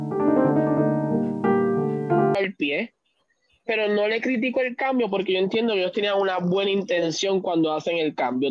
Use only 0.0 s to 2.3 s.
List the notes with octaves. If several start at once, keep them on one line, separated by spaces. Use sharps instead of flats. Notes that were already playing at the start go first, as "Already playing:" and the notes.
Already playing: D3 A3 D#4
D3 A3 G4
D4
D#4
C4
D3 A3 D4
D#4
D4
D3 A3 D#4
A#2 G3 A#3
A#2 G3 A#3 G4
D3 A3
D3 A3 F4
G4